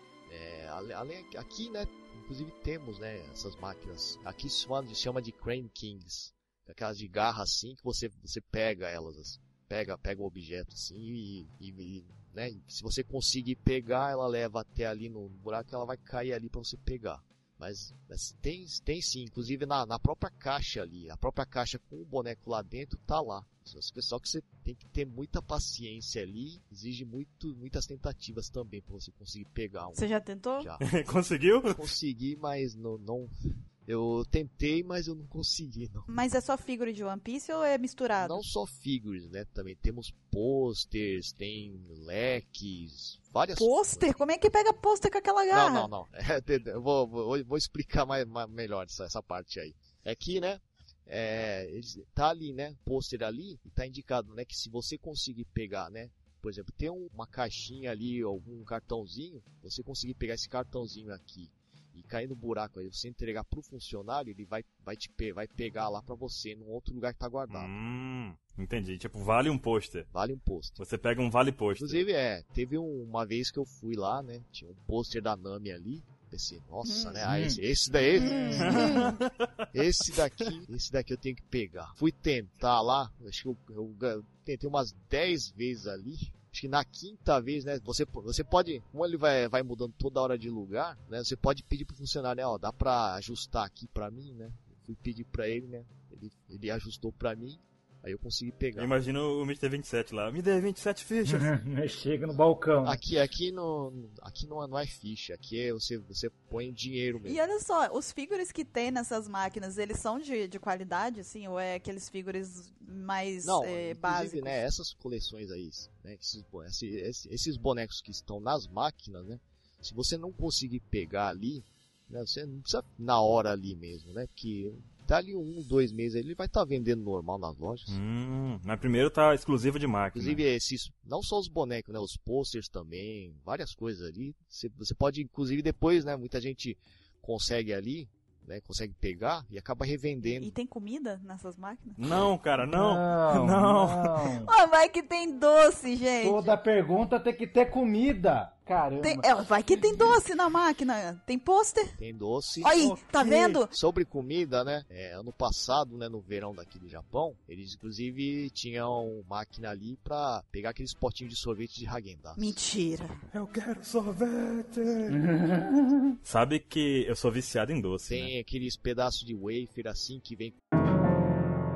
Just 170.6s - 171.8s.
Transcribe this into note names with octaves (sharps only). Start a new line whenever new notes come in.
F1 F2 C3 D#3 E3 A3
F#3
F3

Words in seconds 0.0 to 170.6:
É, além aqui, né? Inclusive temos, né? Essas máquinas. Aqui se chama de, Crane Kings, aquelas de garra assim que você você pega elas, assim, pega pega o objeto assim e, e, né? Se você conseguir pegar, ela leva até ali no buraco, ela vai cair ali para você pegar. Mas, mas, tem, tem sim, inclusive na, na própria caixa ali, a própria caixa com o boneco lá dentro tá lá. Só que você tem que ter muita paciência ali, exige muito, muitas tentativas também para você conseguir pegar um. Você já tentou? Já. Conseguiu? Consegui, mas não, não, eu tentei, mas eu não consegui, não. Mas é só figure de One Piece ou é misturado? Não só figures, né? Também temos posters, tem leques, várias Pôster? Como é que pega pôster com aquela garra? Não, não, não. É, eu vou, vou, vou explicar mais, mais, melhor essa, essa parte aí. É que, né? É, tá ali, né? Pôster ali e tá indicado, né? Que se você conseguir pegar, né? Por exemplo, tem uma caixinha ali, algum cartãozinho, você conseguir pegar esse cartãozinho aqui e cair no buraco aí, você entregar pro funcionário, ele vai, vai te pe vai pegar lá para você num outro lugar que tá guardado. Hum, entendi. Tipo, vale um pôster. Vale um pôster. Você pega um vale pôster. Inclusive, é, teve um, uma vez que eu fui lá, né, tinha um pôster da Nami ali, pensei, nossa, hum, né, ah, esse, esse daí, hum. esse daqui, esse daqui eu tenho que pegar. Fui tentar lá, acho que eu, eu, eu tentei umas 10 vezes ali, acho que na quinta vez, né, você, você pode, como ele vai, vai mudando toda hora de lugar, né, você pode pedir pro funcionário, né, ó, dá pra ajustar aqui pra mim, né, eu fui pedir pra ele, né, ele, ele ajustou pra mim, Aí eu consegui pegar. Imagina o Mr. 27 lá. Me dê 27 fichas. Chega no balcão. Aqui, aqui, no, aqui não, não é ficha. Aqui é você, você põe dinheiro mesmo. E olha só, os figures que tem nessas máquinas, eles são de, de qualidade, assim? Ou é aqueles figures mais não, é, inclusive, básicos? né, essas coleções aí, né, esses, esses, esses bonecos que estão nas máquinas, né, se você não conseguir pegar ali, né, você não precisa na hora ali mesmo, né, porque dali um, dois meses ele vai estar tá vendendo normal nas lojas. Hum, mas primeiro tá exclusivo de máquina. Inclusive esses, não só os bonecos, né, os posters também, várias coisas ali. Você, você pode, inclusive depois, né, muita gente consegue ali, né, consegue pegar e acaba revendendo. E tem comida nessas máquinas? Não, cara, não. Não. Não. não. Oh, vai que tem doce, gente. Toda pergunta tem que ter comida. Caramba. Tem- é, vai que tem doce na máquina. Tem pôster? Tem doce. Aí, tá vendo? Sobre comida, né? é, ano passado, né, no verão daqui do Japão, eles inclusive tinham máquina ali pra pegar aqueles potinhos de sorvete de Häagen-Dazs. Mentira. Eu quero sorvete. Sabe que eu sou viciado em doce, né? Tem aqueles pedaços de wafer assim que vem com.